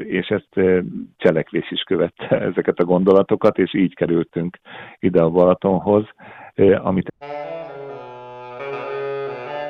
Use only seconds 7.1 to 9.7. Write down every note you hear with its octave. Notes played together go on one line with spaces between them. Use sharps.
D3
E3
D3
C#3
B2
C#3
B2
C#3
B2
D3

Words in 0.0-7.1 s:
és ezt cselekvés is követte ezeket a gondolatokat, és így kerültünk ide a Balatonhoz, amit